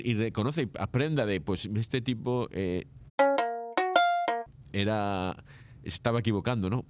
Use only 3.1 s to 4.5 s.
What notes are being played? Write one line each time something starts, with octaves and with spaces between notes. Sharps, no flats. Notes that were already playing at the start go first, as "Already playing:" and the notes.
C#4
A#3
F#4
F5
A#3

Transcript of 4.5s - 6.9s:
era estaba equivocando, ¿no?